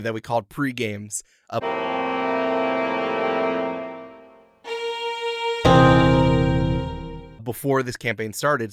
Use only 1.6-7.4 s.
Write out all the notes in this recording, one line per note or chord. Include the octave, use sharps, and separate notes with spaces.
F2 A2 G3 A3 A#3 C4
A#4
D#1 C3 E3 G#3 C4